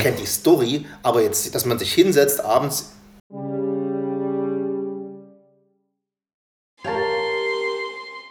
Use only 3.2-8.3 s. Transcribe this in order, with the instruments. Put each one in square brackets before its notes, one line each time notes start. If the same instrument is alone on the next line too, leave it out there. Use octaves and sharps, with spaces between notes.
[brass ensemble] C#3 G3
[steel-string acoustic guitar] G4 A#4 [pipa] C#5 F5 A5 [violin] C6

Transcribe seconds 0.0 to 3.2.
kennt die Story, aber jetzt, dass man sich hinsetzt abends